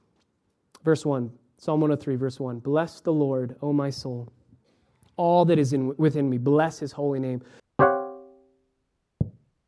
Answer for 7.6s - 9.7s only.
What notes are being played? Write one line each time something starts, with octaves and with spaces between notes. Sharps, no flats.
C4 G4 C5 C#5 F5 F#5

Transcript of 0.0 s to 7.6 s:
Verse 1, Psalm 103, verse 1 Bless the Lord, O my soul. All that is in, within me, bless his holy name.